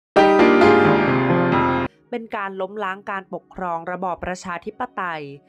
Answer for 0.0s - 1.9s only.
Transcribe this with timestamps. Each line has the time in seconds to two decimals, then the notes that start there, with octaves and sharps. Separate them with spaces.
0.16 G3 D#4 G4
0.39 A#3 D4 F4
0.61 G#2 F4 G#4
0.85 G#1
1.07 C3
1.30 F3
1.52 F2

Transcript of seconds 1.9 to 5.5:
เป็นการล้มล้างการปกครองระบอบประชาธิปไตย